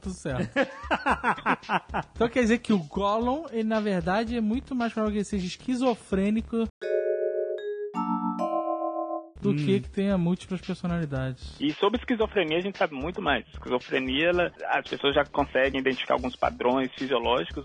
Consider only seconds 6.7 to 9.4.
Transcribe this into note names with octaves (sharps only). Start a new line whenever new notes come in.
F#4 G#4 A4 C#5 D#5
G#4
F#3 A#3 D4 A5 A#5 E6
E4 D5 D#5 F5 F#5 C6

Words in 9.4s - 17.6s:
do que que tenha múltiplas personalidades. E sobre esquizofrenia a gente sabe muito mais. Esquizofrenia, ela, as pessoas já conseguem identificar alguns padrões fisiológicos